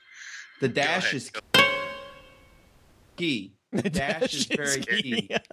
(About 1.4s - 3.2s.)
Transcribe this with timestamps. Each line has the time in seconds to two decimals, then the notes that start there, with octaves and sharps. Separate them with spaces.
1.54 C5 C#5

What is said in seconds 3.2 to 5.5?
key. The dash is very key